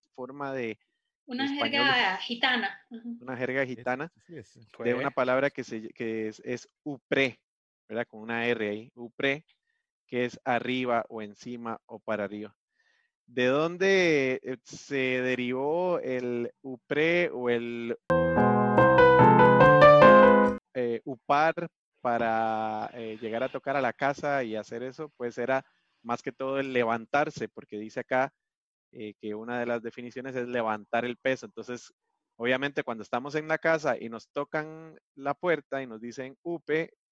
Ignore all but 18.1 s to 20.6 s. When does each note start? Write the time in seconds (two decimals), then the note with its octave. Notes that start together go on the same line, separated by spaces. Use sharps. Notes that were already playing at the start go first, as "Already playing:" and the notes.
Already playing: E2 C5
18.36 B2 G#3
18.77 C2 C5
18.98 B4
19.19 C3 F3 G#3 A4
19.39 B4
19.60 D3 C5
19.81 D5
20.02 G#3 C4 F4 C5
20.23 B4